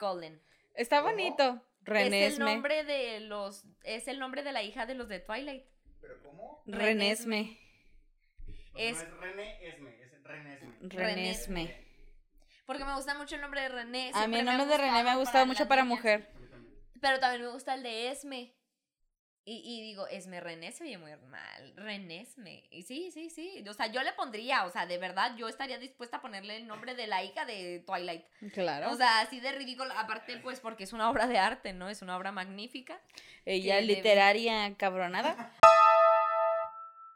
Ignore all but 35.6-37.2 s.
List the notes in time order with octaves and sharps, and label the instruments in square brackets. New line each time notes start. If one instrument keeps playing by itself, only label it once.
[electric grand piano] E5 A5 D#6 E6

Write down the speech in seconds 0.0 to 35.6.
Cullen. Está ¿Cómo? bonito. Es el Renesme. nombre de los es el nombre de la hija de los de Twilight. ¿Pero cómo? Renesme. Porque Es- No es René Esme, es Renesme. Renesme. Porque me gusta mucho el nombre de René. A mí el nombre de René me ha gustado mucho para mujer. Pero también me gusta el de Esme. Y, y digo, Esme René se oye muy mal. Renesme. Y sí, sí, sí. O sea, yo le pondría, o sea, de verdad, yo estaría dispuesta a ponerle el nombre de la hija de Twilight. Claro. O sea, así de ridículo. Aparte, pues, porque es una obra de arte, ¿no? Es una obra magnífica. Ella le- literaria cabronada.